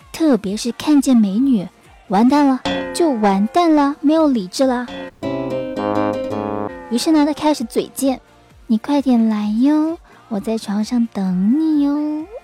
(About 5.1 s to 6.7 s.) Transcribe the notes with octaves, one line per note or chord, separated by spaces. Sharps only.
C3 C#4 E4
C4 D#4
G#2 C4 D#4
C4 D#4
C4 D#4
D#4
G#2 A3 C#4